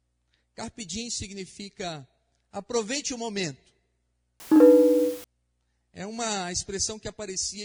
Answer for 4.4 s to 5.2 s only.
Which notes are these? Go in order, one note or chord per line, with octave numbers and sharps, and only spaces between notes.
D4 D#4 B4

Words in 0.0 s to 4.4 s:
Carpe diem significa aproveite o momento.